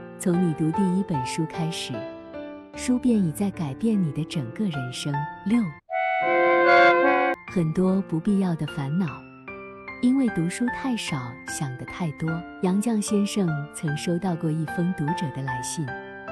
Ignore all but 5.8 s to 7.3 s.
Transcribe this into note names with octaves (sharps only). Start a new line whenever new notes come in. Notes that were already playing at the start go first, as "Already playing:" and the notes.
E5 F#5
F4 C5
C#5 F5 F#6
C#4 F#5